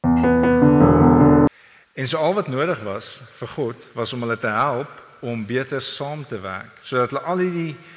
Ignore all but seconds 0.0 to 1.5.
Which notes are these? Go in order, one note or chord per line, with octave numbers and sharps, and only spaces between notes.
E2
B3
B3
D3
E1
E2
D3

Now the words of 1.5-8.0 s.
En so al wat nodig was vir God was om hulle te help om beter saam te werk sodat hulle al hierdie